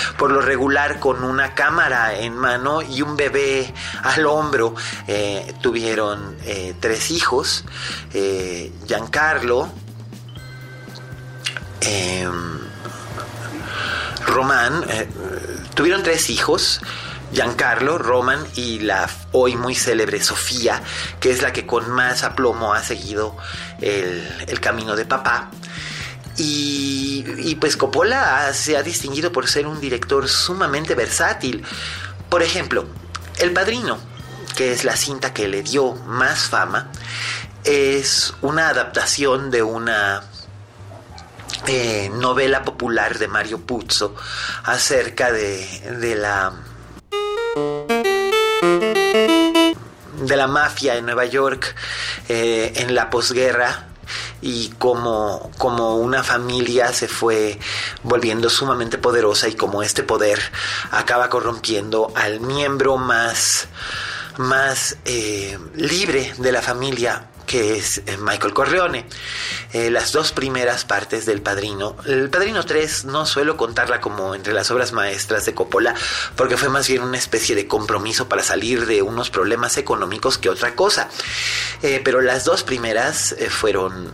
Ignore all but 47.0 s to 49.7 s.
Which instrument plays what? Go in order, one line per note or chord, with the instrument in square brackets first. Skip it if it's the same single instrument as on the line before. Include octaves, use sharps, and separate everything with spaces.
[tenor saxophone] G#4
A#4
D3
A#3
G4
A4
F3
A3
G4
A3
E4
E4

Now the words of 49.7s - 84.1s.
de la mafia en Nueva York eh, en la posguerra y como, como una familia se fue volviendo sumamente poderosa y como este poder acaba corrompiendo al miembro más, más eh, libre de la familia que es eh, Michael Corleone. Eh, las dos primeras partes del Padrino. El Padrino 3 no suelo contarla como entre las obras maestras de Coppola, porque fue más bien una especie de compromiso para salir de unos problemas económicos que otra cosa. Pero las dos primeras fueron